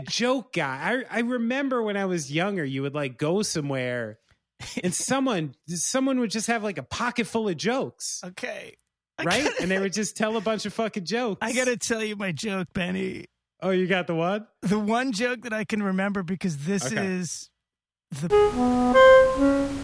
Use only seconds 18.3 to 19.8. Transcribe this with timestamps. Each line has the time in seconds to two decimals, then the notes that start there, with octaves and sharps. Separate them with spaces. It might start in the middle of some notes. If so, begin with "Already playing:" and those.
18.32 G#4
18.52 B3
18.94 C5
19.37 C#4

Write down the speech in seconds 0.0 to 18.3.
joke guy? I I remember when I was younger you would like go somewhere and someone someone would just have like a pocket full of jokes. Okay right? and they would just tell a bunch of fucking jokes. I got to tell you my joke, Benny. Oh, you got the what? The one joke that I can remember because this okay. is the